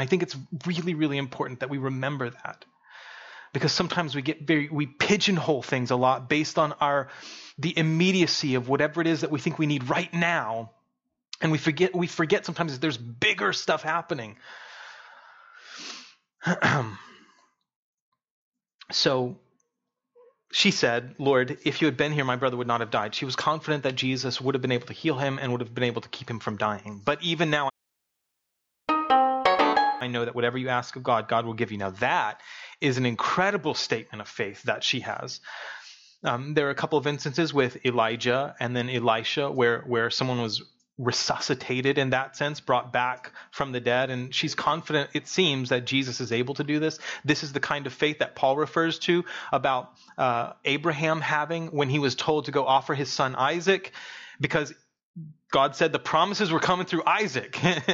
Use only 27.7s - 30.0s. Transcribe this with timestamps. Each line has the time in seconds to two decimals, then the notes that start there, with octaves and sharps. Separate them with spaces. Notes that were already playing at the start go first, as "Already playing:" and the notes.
28.89 D#4
29.10 C4
29.45 F#3 C#5
29.59 F#3 A3 B3 D4
29.76 G#5